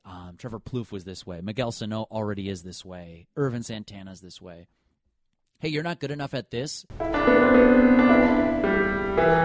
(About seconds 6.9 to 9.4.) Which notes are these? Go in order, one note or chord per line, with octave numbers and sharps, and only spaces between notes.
E4
D4
B3
C4
B3
D4
E4
G3
E3